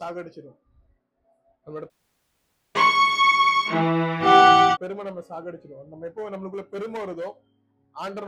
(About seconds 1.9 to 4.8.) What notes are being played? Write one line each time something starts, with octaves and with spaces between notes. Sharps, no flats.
C#6
E3
G4 F#5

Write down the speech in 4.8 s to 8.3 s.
பெருமை நம்ம சாகடிச்சிடும் நம்ம எப்போ நம்மளுக்குள்ள பெருமை வருதோ ஆண்டர்